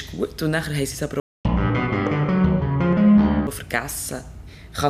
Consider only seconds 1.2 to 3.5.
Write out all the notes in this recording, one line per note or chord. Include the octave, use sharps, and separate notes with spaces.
A#1
G2
B2
G2
D3
F#3
D#2
C#3
F3
G#3
D2